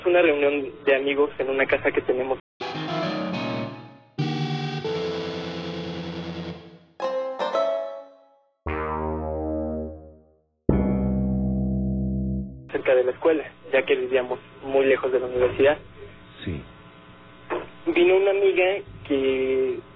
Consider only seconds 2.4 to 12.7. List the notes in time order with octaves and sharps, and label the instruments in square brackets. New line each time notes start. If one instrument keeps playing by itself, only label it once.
[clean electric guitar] F#4 G4 B4 G5 G#5
D#3 C4
D#3 F3 E4 F4
F#3 A3 D#4 C#5 D5
C2 A#2 C#4 D#4
[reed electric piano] D3 D#3 A#3 [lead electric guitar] F#4 G4
[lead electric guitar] F2 E3 [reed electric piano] A4
[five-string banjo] C4 C5 G#5
A#3 D4 C5
C#4 E5
[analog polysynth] D#2
[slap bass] C2 B2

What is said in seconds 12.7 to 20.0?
cerca de la escuela, ya que vivíamos muy lejos de la universidad. Sí. Vino una amiga que